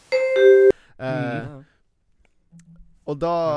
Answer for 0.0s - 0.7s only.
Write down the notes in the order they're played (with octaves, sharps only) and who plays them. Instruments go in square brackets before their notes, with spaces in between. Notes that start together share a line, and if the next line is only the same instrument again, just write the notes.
[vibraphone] C5
G4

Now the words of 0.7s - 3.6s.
Uh, Mm. Og da,